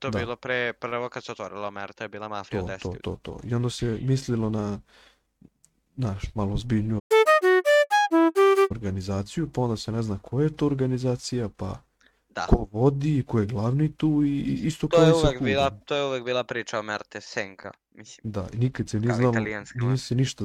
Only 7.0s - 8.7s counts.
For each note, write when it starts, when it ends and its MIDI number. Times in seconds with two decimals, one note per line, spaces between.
7.11 7.22 69
7.26 7.37 75
7.42 7.59 66
7.65 7.82 74
7.91 8.05 80
8.11 8.27 64
8.36 8.56 67
8.56 8.64 67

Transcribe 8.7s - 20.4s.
organizaciju, pa onda se ne zna koja je to organizacija, pa Da. ko vodi, ko je glavni tu i isto To kao je uvek bila, to je uvek bila priča o Merte Senka, mislim. Da, nikad se nije znalo, nije se ništa